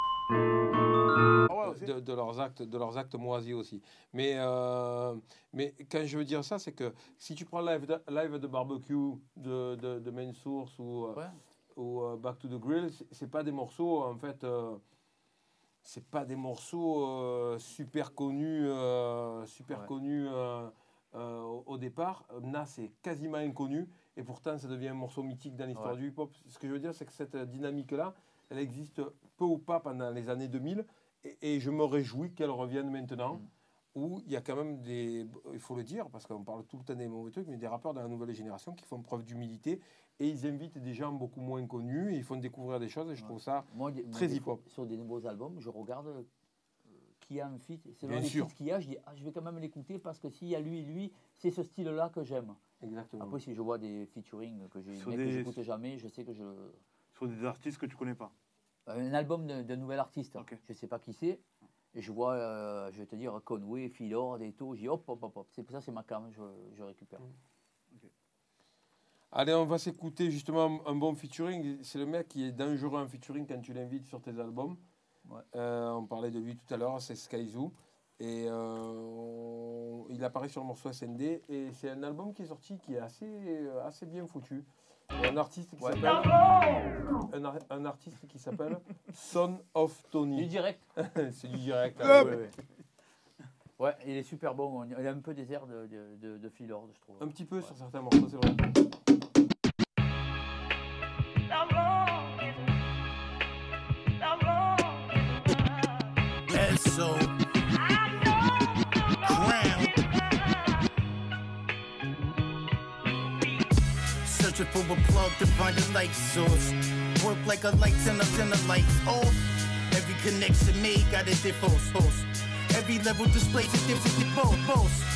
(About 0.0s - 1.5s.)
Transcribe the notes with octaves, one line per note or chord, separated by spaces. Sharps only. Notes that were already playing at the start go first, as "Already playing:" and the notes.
Already playing: C6
A#2 A3 D#4
A#2 A3 D#4 C#6
D#6
F6
A#2 A3 D#4 D#6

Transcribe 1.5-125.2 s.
Ah de, de leurs actes, de leurs actes moisis aussi. Mais, euh, mais quand je veux dire ça, c'est que si tu prends live de, live de barbecue de, de, de Main Source ou, euh, Ouais. ou euh, Back to the Grill, c'est- pas des morceaux en fait. euh, c'est pas des morceaux euh, super connus, euh, super Ouais. connus euh, euh, au, au départ. Nas est quasiment inconnu et pourtant ça devient un morceau mythique dans l'histoire Ouais. du hip-hop. Ce que je veux dire, c'est que cette dynamique-là, elle existe peu ou pas pendant les années 2000 et, et je me réjouis qu'elle revienne maintenant. Mm. Où il y a quand même des, il faut le dire, parce qu'on parle tout le temps des mauvais trucs, mais des rappeurs dans la nouvelle génération qui font preuve d'humilité et ils invitent des gens beaucoup moins connus et ils font découvrir des choses et je Ouais. trouve ça Moi, très hip-hop. Sur des nouveaux albums, je regarde euh, qui a un feat. C'est sûr. feats qu'il y a, je dis ah, je vais quand même l'écouter parce que s'il y a lui et lui, c'est ce style-là que j'aime. Exactement. Après, si je vois des featuring que des- j'écoute jamais, je sais que je. sur des artistes que tu connais pas Un album d'un nouvel artiste, je ne sais pas qui c'est. Et je vois, euh, je vais te dire, Conway, Philord et tout. Je dis hop, hop, hop, hop. C'est ça, c'est ma cam, je, je récupère. Allez, on va s'écouter justement un bon featuring. C'est le mec qui est dangereux en featuring quand tu l'invites sur tes albums. Ouais. Euh, on parlait de lui tout à l'heure, c'est Skyzoo. Et euh, on- il apparaît sur le morceau SND. Et c'est un album qui est sorti qui est assez, euh, assez bien foutu. Un artiste qui s'appelle un, ar- un artiste qui s'appelle Son of Tony. Du direct. c'est du direct. là, Ouais, ouais. ouais. Ouais, il est super bon. Il a un peu des airs de, de, de, de Philord, je trouve. Un petit peu sur certains morceaux, c'est vrai. Searching for a plug to find a light source. Work like a light turn up, the lights off. Every connection made got a different source. Every level displays a different boss.